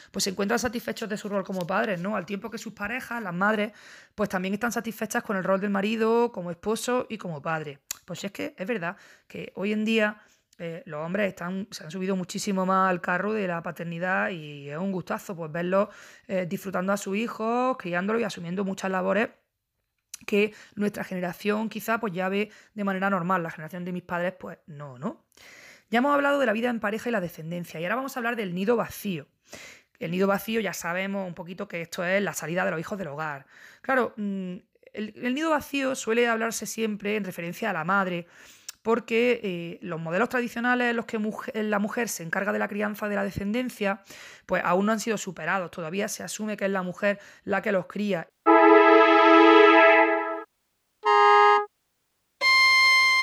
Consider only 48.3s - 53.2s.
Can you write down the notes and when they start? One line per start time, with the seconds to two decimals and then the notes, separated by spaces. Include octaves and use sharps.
48.46 E4 G#4 A4 E5
51.06 G#4 A#5 C6
52.42 C6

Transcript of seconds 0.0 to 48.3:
pues se encuentran satisfechos de su rol como padres, ¿no? Al tiempo que sus parejas, las madres, pues también están satisfechas con el rol del marido, como esposo y como padre. Pues es que es verdad que hoy en día eh, los hombres están, se han subido muchísimo más al carro de la paternidad y es un gustazo pues verlos eh, disfrutando a su hijo, criándolo y asumiendo muchas labores que nuestra generación quizá pues ya ve de manera normal, la generación de mis padres pues no, ¿no? Ya hemos hablado de la vida en pareja y la descendencia y ahora vamos a hablar del nido vacío. El nido vacío ya sabemos un poquito que esto es la salida de los hijos del hogar. Claro, mm, el nido vacío suele hablarse siempre en referencia a la madre, porque eh, los modelos tradicionales en los que la mujer se encarga de la crianza de la descendencia, pues aún no han sido superados. Todavía se asume que es la mujer la que los cría.